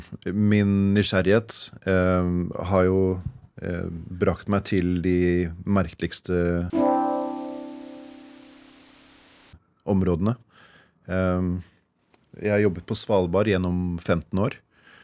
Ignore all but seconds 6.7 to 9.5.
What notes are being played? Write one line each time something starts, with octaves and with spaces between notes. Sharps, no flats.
C4 D4 E4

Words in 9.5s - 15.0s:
områdene. Eh, jeg har jobbet på Svalbard gjennom 15 år.